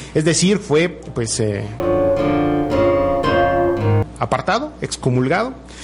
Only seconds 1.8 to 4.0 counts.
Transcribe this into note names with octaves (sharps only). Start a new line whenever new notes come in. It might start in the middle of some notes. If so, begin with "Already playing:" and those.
Already playing: F#2 D3 F3 C#5
F#2 D3 F3
F2 C#3 F3
F2 C#3 F3 C5
G#2 D#3